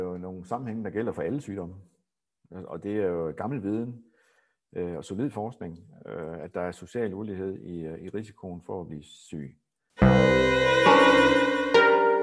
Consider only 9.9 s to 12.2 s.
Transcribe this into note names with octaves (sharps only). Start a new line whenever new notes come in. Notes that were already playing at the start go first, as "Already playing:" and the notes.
C2 B4 C5 A#6
C#4 D4 A#4
G3 A#4